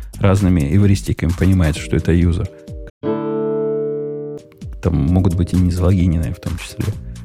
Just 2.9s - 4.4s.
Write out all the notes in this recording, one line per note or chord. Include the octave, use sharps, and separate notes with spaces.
D3 A3 E4 A4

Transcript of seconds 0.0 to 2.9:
разными эвристиками понимает, что это юзер.